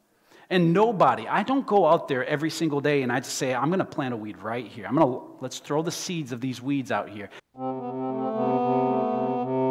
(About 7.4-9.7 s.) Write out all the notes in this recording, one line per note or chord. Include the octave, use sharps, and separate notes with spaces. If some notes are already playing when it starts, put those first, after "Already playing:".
C3 C4
B3
C3
C4
A3
C4
C3 B3
C3
A3
C3
C3